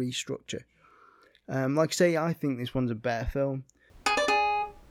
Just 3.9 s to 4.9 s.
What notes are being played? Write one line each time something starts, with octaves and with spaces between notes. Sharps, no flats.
G#4
D5
G#4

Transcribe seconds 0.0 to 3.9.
restructure. Um, like I say, I think this one's a better film.